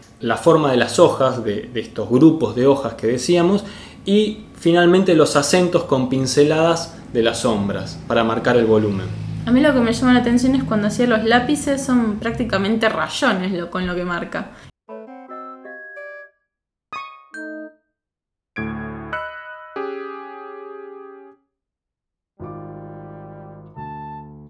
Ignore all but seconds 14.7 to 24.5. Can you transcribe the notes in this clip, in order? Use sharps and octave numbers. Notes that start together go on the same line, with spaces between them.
A3 B4 C#5 B5
C4 F#5
C4 F#4 D#5 F#5 E6
G4 D#5 F5 G#6
D5
C#6 D#6
A3 D#4 G6
D2 A2 G#6 D7
D#5 B5 E6 F#6 C#7
C#4 G4 G#4
G#1 G3 F4 D6
D2 A5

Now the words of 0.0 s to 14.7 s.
la forma de las hojas, de estos grupos de hojas que decíamos, y finalmente los acentos con pinceladas de las sombras para marcar el volumen. A mí lo que me llama la atención es cuando hacía los lápices son prácticamente rayones lo, con lo que marca.